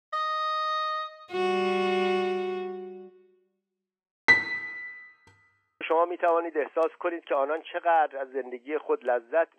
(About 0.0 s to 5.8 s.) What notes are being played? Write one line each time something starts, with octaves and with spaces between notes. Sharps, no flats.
D#5
G3 F#4
B6